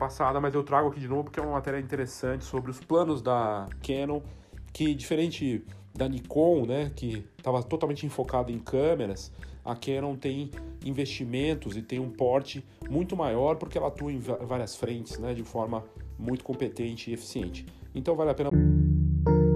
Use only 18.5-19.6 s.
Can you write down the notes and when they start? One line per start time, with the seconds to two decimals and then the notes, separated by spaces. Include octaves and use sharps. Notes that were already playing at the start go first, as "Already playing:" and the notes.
18.51 D#2 D3 F3
19.26 D#2 D3 F3 A#4